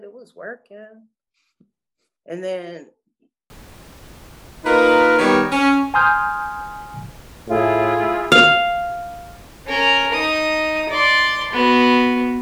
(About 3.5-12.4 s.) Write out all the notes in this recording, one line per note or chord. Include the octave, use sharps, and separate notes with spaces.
A#3 D#4 F4 A#4 B4
D#3 G3 B3 G4 A#4 C#5
C#4
G#5 A#5 C6 D#6 F6 G6
A2 E4 F4 G#4
F5
C#4 A#4
D#4 D#6
D5 C6
B3 F#4